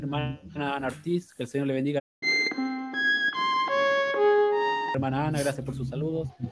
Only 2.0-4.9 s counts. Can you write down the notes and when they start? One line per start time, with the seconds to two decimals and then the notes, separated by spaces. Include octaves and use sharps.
2.24 C7
2.54 C4
2.96 G#6
3.35 C6
3.71 C#5
4.17 G#4
4.55 A#5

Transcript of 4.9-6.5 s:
Hermana Ana, gracias por sus saludos.